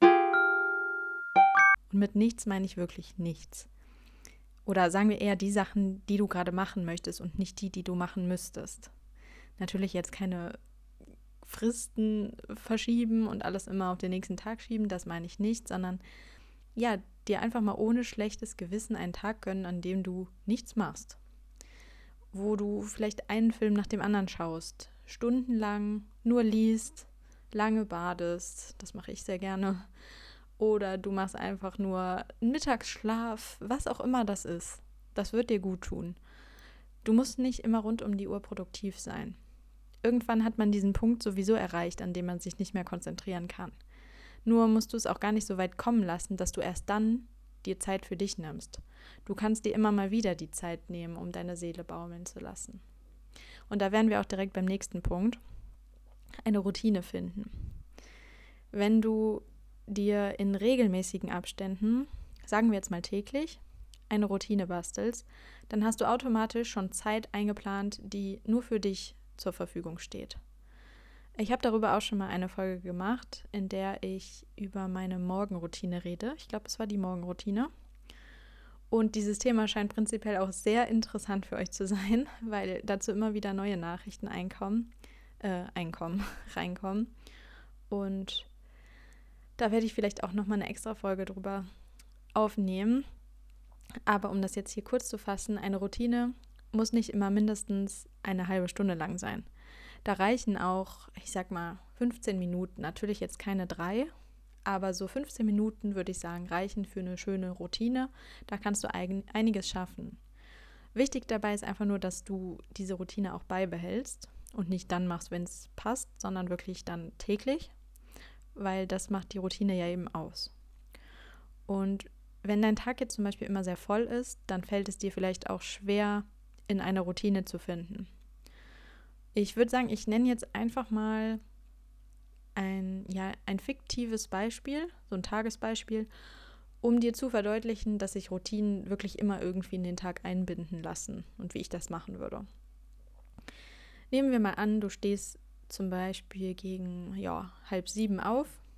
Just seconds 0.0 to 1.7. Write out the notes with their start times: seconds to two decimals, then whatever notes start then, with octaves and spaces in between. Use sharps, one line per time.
0.02 F4 G4 G#4
0.34 F6
1.36 G5
1.55 D6 G6 C#7